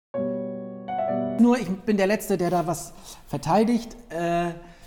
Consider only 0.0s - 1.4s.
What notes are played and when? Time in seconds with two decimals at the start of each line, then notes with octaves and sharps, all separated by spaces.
0.14 B2 G3 C#5
0.88 F#5
0.98 E5
1.08 B2 G3 D5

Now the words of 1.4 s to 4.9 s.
nur, ich bin der Letzte, der da was verteidigt. Äh,